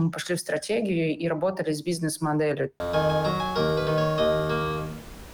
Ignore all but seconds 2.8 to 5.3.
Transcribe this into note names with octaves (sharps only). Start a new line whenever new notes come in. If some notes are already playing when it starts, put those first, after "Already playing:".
Already playing: F2
D#3 G#5
G#5
F#3 A#5
G#5
D#2 A#4
B4
D#3
C#5
D#2 D#5
A#3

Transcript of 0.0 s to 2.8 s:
мы пошли в стратегию и работали с бизнес-моделью.